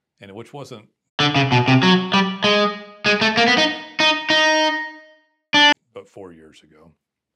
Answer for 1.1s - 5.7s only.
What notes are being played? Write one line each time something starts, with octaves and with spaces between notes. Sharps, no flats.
D3
C#3
B2
C3
F#3
G3
G#3
G#3
A3
A#3
B3
D#4
D#4
D#4
D4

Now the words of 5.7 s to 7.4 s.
but four years ago